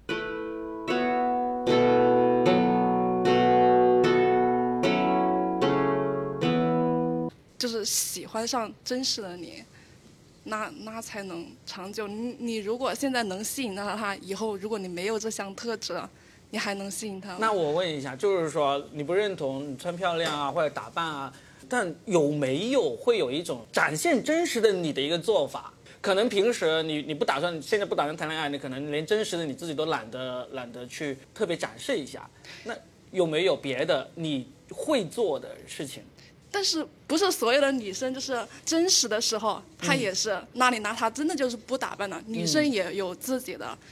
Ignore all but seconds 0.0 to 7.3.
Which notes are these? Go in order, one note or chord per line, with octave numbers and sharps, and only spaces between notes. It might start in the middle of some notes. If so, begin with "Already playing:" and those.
A3 E4 B4
B3 F#4 C#5 E5
B2 A3 E4 A4
F#3 B3 A4
B2 A3 F#4
B3 F#4 A4 E5
F#3 C#4 E4 A4
C#3 A3 C#4
E3 B3 E4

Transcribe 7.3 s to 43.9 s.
就是喜欢上真实的你。那那才能长久。你你如果现在能吸引到他，以后如果你没有这项特质了，你还能吸引他吗？那我问一下，就是说你不认同你穿漂亮啊或者打扮啊，但有没有会有一种展现真实的你的一个做法？可能平时你你不打算现在不打算谈恋爱，你可能连真实的你自己都懒得懒得去特别展示一下。那有没有别的你会做的事情？但是不是所有的女生就是真实的时候，她也是，邋里邋遢真的就是不打扮的，女生也有自己的，